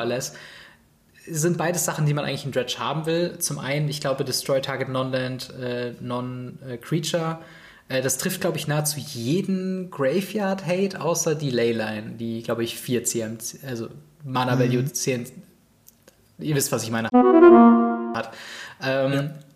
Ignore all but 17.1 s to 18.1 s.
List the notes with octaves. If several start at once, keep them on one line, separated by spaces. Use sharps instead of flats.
B3
F#4
E4
F4
A#3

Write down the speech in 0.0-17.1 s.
less sind beides Sachen, die man eigentlich in Dredge haben will. Zum einen, ich glaube, Destroy Target Non-Land, äh, Non-Creature. Äh, das trifft, glaube ich, nahezu jeden Graveyard-Hate, außer die Leyline, die, glaube ich, 4 CMC, also Mana-Value 10, ihr wisst, was ich meine,